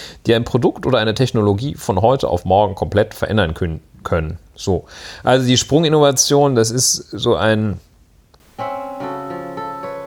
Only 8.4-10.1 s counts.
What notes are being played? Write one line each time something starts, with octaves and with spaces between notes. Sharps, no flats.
C4 C#4 E5 F#5
C#3 F#4 A4
F3
A4
B4 C#5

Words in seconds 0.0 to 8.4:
die ein Produkt oder eine Technologie von heute auf morgen komplett verändern können. So. Also die Sprunginnovation, das ist so ein,